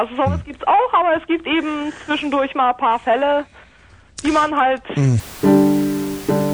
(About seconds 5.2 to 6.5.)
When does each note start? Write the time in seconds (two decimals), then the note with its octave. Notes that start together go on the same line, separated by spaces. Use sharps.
5.43 D3 G3 D4 G4
6.28 D3 G3 D4 G4